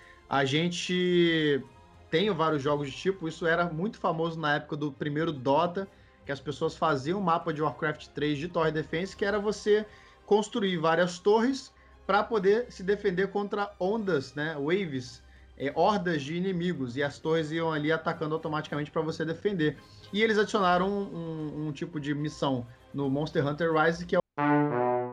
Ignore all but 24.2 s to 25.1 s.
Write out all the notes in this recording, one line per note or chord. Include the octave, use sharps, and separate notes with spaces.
D3
B2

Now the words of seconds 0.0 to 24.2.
A gente tem vários jogos de tipo, isso era muito famoso na época do primeiro Dota, que as pessoas faziam um mapa de Warcraft 3 de Torre Defense, que era você construir várias torres para poder se defender contra ondas, né? Waves é, hordas de inimigos e as torres iam ali atacando automaticamente para você defender. E eles adicionaram um, um, um, tipo de missão no Monster Hunter Rise que é